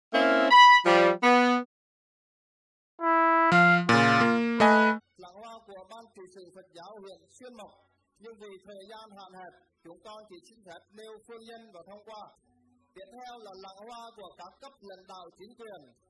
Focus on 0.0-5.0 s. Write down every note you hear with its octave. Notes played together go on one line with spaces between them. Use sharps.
A#3 C4 C#4 E4 E5 F5
B5
F3 G3
B3
E4
F3 F5
A#2 C#3 F4
A#3
A3 B4 D#5 G#5